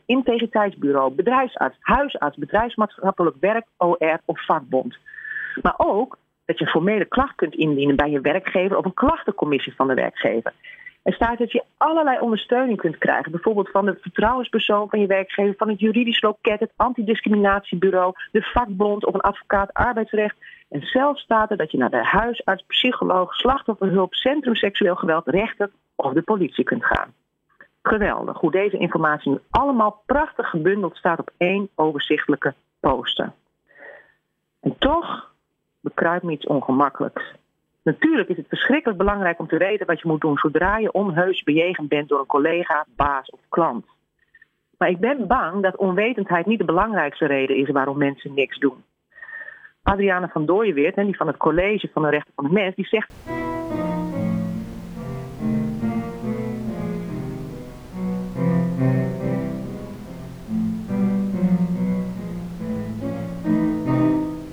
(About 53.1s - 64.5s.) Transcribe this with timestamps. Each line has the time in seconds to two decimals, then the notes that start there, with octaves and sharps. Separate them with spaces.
53.27 B2 E4
53.69 A#2 F3 D#4
54.11 A2 F3 C#4
54.54 A#2 F3
54.95 C3 E3 A#3
55.39 C3 D#3 A3
55.80 A#2 F3 A#3
56.22 B2 A3
56.65 A#2 F3 G#3
57.08 C3 D#3
57.50 B2
57.92 B2 F#3
58.35 C3 E3 F3
58.78 C3 E3 F#3
59.19 C3 E3 G3
59.61 B2 G#3
60.05 C3 F3
60.46 A2 F3
60.89 B2 G3
61.31 A#2 F3 F#3
61.73 B2 F#3
62.16 A#2 F3 G#3
62.58 A2 E3 G#3
63.01 A#2 F3 C#4
63.44 A2 E3 D#4
63.85 C3 E3 D#4